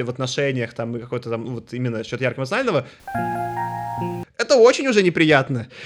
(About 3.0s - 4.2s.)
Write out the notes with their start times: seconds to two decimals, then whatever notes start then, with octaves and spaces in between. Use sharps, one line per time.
3.08 G5
3.15 A#2 F3 F5 G#5
3.35 F5 G#5
3.57 G5 A#5
3.98 A#2 F3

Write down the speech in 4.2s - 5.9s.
это очень уже неприятно,